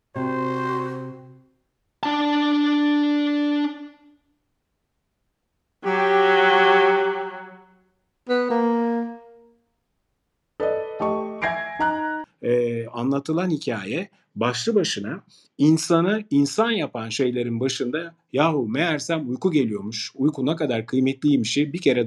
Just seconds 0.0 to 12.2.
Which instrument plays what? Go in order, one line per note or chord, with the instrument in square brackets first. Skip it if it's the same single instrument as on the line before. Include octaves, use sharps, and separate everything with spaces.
[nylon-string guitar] C3 [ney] F#4 [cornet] C5
[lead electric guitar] D4 A5
[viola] F#3 [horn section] G4
[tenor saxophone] B3
A#3
[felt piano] A4 B4 D5 D#5
A3 G4 D#5 C#6
E5 G#5 G#6 A#6 C7 D7
D#4 A#5 F#6